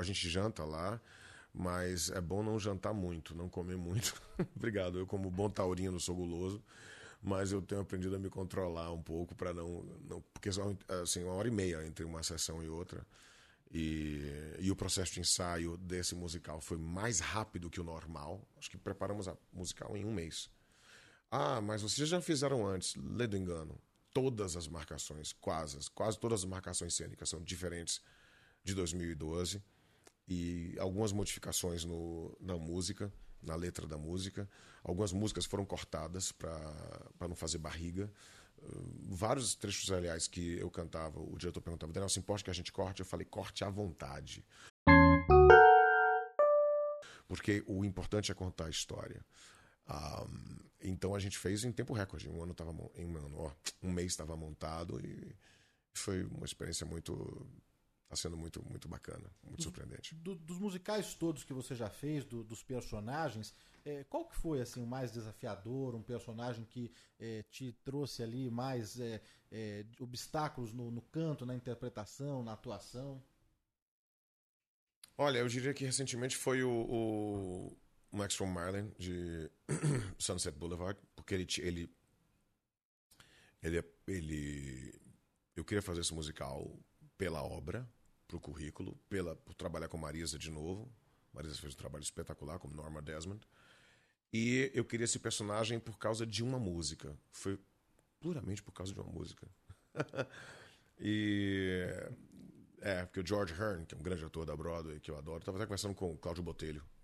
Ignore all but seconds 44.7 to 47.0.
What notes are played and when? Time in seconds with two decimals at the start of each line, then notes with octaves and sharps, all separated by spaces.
44.87 E2 C#4 A5 C6 G#6 C7
45.29 D2 F#4 D#6
45.50 A4 A#4 F#5 F6 G6
46.39 D5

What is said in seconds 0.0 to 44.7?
A gente janta lá, mas é bom não jantar muito, não comer muito. Obrigado. Eu, como bom taurino, sou guloso, mas eu tenho aprendido a me controlar um pouco para não, não. Porque são assim, uma hora e meia entre uma sessão e outra. E, e o processo de ensaio desse musical foi mais rápido que o normal. Acho que preparamos a musical em um mês. Ah, mas vocês já fizeram antes, lê do engano. Todas as marcações, quase, quase todas as marcações cênicas são diferentes de 2012 e algumas modificações no, na música, na letra da música. Algumas músicas foram cortadas para não fazer barriga. Uh, vários trechos, aliás, que eu cantava, o diretor perguntava: Daniel, se importa que a gente corte? Eu falei: corte à vontade,